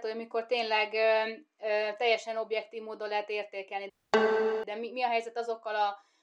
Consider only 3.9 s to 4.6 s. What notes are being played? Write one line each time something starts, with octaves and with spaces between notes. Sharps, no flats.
A3